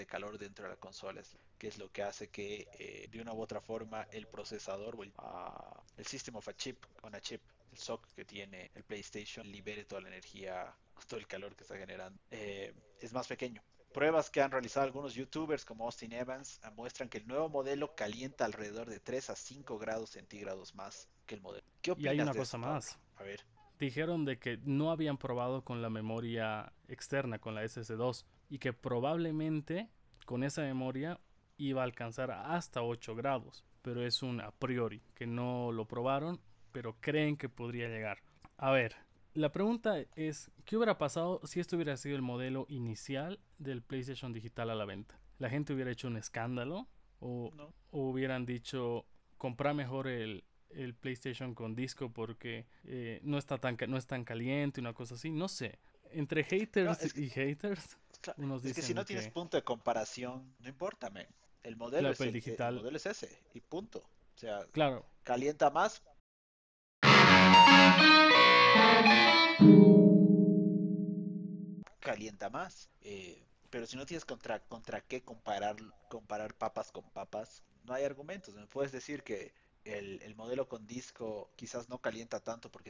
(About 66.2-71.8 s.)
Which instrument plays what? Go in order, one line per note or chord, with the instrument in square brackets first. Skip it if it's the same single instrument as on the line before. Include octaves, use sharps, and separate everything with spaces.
[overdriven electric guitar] C#2 F#3
F#2
A#5
F#3 C#4
D#4 D#5
B4 C#5
A3 A#3
D5 G#5
E4
[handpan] D3 D#3 F3 G3 G#3 D#4